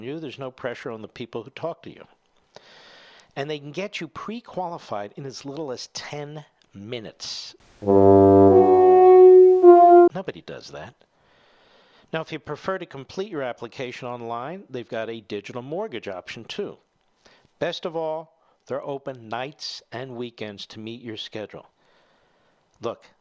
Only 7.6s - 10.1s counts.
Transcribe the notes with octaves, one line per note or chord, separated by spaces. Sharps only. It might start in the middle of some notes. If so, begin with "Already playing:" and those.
G2
F#4
F4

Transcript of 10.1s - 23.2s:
Nobody does that. Now, if you prefer to complete your application online, they've got a digital mortgage option too. Best of all, they're open nights and weekends to meet your schedule. Look,